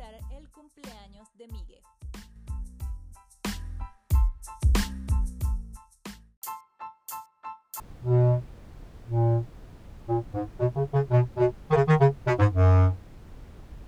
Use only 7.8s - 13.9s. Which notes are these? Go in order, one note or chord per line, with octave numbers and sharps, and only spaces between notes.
B2
A#2
A#2
G#2
B2
C#3
C#3
B2
B2
D#3
C#3
D#3
C#3
B2
G#2
F#2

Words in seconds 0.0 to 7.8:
de Miguel.